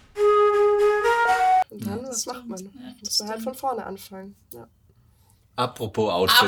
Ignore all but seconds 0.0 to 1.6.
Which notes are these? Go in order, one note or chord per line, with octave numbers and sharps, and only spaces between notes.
G#4
G#4
G#4
A#4
F#5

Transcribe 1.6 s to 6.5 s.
Und dann, ja, was macht man? Ja, Muss man halt von vorne anfangen. Ja. Apropos Outfit.